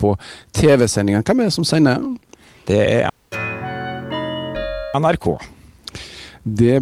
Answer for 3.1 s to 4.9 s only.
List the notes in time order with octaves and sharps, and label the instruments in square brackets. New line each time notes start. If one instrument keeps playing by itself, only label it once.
[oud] F2 A2 F#3 [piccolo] D#7
[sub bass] C3 [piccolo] F#5
[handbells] D#4 D#5 B5 [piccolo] F#7
[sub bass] F1 [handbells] C#5 D#5 [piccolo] F6